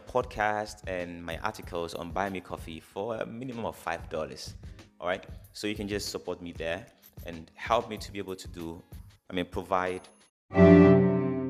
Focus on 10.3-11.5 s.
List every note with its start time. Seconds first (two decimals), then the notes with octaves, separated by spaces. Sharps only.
10.53 F#2 F3 D4 G4 E5
10.85 C3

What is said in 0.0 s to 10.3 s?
podcast and my articles on Buy Me Coffee for a minimum of five dollars. All right. So you can just support me there and help me to be able to do, I mean, provide